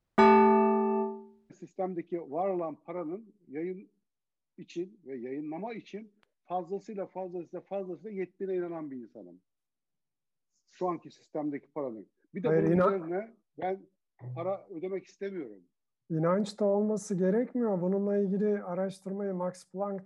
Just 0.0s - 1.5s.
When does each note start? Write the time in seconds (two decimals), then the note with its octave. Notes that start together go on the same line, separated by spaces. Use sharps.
0.18 A3 G4 A5